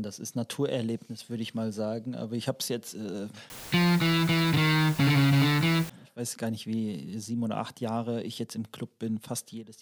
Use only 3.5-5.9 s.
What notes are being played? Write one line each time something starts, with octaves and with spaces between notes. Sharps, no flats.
F3
E3
E3
D3
D#3
C#3
D3
C#3
C#3
D3
E3